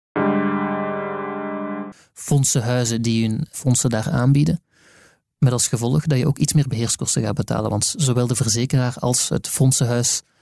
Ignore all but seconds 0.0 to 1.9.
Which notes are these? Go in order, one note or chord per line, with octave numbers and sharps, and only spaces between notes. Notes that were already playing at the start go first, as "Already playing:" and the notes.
G#2 D3 G3